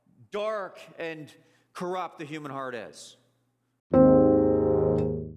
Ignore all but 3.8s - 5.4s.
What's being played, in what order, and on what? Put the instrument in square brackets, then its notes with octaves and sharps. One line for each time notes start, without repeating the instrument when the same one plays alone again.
[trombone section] D#2 G#2 [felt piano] C4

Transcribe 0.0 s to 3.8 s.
dark and corrupt the human heart is.